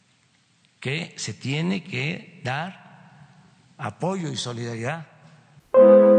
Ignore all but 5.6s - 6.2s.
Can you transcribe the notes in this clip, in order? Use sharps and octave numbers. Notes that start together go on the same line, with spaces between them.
G#3 B3 E4 C5